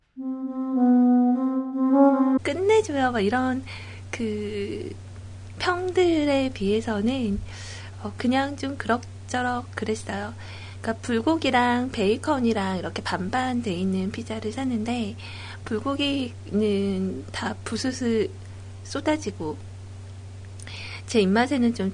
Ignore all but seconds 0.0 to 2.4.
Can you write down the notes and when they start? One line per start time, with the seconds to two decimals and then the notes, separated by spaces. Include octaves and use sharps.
0.17 C4
0.46 C4
0.75 B3
1.33 C4
1.73 C4
1.92 C#4
2.11 C4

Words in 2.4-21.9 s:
끝내줘요, 막 이런 그 평들에 비해서는 어, 그냥 좀 그럭저럭 그랬어요. 그러니까 불고기랑 베이컨이랑 이렇게 반반 돼 있는 피자를 샀는데 불고기는 다 부스스 쏟아지고 제 입맛에는 좀